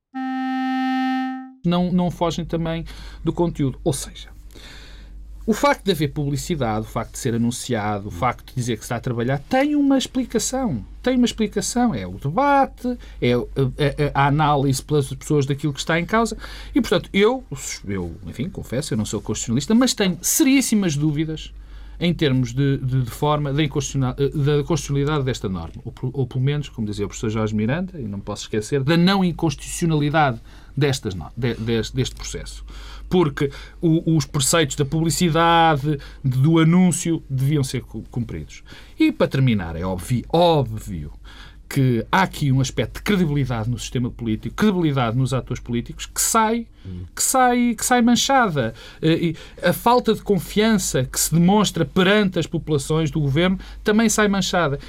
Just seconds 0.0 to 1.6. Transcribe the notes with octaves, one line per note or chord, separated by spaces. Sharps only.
C4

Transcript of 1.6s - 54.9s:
não, não fogem também do conteúdo. Ou seja, o facto de haver publicidade, o facto de ser anunciado, o facto de dizer que está a trabalhar, tem uma explicação. Tem uma explicação. É o debate, é a, a, a, análise pelas pessoas daquilo que está em causa. E, portanto, eu, eu, enfim, confesso, eu não sou constitucionalista, mas tenho seríssimas dúvidas em termos de, de, de forma da, da constitucionalidade desta norma. Ou, ou, pelo menos, como dizia o professor Jorge Miranda, e não posso esquecer, da não inconstitucionalidade destas, de, deste, deste processo. Porque o, os preceitos da publicidade, do anúncio, deviam ser cumpridos. E, para terminar, é óbvio, óbvio que há aqui um aspecto de credibilidade no sistema político, credibilidade nos atores políticos, que sai, que sai, que sai manchada. Eh, e a falta de confiança que se demonstra perante as populações do governo também sai manchada.